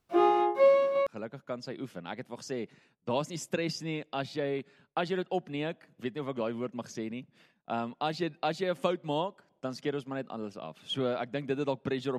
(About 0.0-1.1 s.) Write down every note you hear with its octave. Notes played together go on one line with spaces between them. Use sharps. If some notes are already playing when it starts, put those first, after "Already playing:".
F4 G#4
C#5